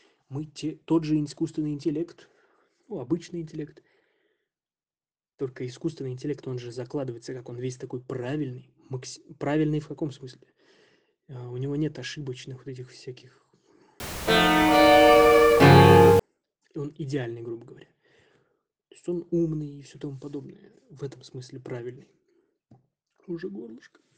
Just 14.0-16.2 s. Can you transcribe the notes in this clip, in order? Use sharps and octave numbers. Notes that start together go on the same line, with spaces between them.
F3 A3 D#4 F#5
A#3 D5
G2 C#3 F3 F#3 A#3 G#4